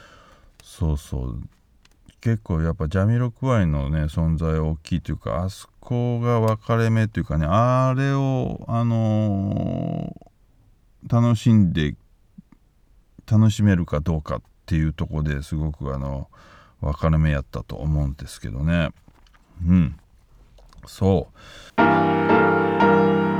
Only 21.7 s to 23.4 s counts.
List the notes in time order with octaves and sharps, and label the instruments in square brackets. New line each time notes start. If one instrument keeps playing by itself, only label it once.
[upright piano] G2 E3 G3 A#3 A#4
G2 E3 G3 A#3 A4
G2 E3 G3 A#3 A#4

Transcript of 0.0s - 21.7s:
そうそう。結構やっぱジャミロクワイのね存在大きいというかあそこが分かれ目というかねあれをあのー、楽しんで楽しめるかどうかっていうとこですごくあの分かれ目やったと思うんですけどね。うん。そう。